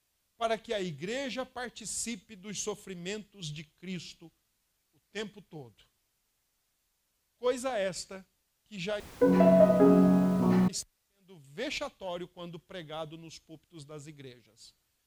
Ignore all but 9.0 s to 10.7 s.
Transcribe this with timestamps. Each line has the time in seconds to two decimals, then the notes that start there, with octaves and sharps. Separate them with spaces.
9.21 C#3 F#3 B4
9.40 E5
9.60 D#5
9.80 C#3 F#3 G#4
10.39 B2 F#3